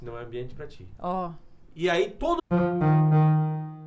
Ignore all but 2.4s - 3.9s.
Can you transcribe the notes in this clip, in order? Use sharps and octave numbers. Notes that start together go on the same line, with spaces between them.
F3
D#3
D#3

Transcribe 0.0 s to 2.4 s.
não é ambiente pra ti. Ó. E aí, todo